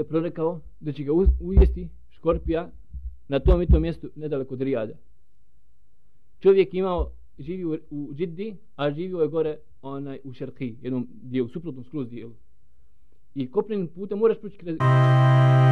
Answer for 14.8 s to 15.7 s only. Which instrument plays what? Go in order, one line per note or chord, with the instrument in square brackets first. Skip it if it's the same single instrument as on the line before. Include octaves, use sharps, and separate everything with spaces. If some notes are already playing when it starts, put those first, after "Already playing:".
Already playing: [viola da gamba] C3 [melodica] E4 G4 C5 D#5
[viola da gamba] C3